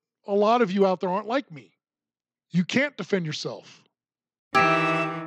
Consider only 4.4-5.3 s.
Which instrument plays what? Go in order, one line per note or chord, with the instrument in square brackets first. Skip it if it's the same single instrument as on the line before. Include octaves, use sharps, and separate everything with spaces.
[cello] D#3 E3 [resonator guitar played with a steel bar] G4 [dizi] E5 [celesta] E6 G#6 D7